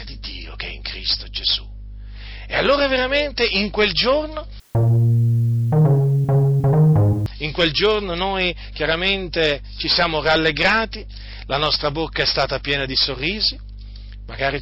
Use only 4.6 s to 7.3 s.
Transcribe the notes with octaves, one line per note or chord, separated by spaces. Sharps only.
A#2
D#3
C#3
C#3
C#3
D#3
G#2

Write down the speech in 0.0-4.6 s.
di Dio che è in Cristo Gesù. E allora veramente in quel giorno,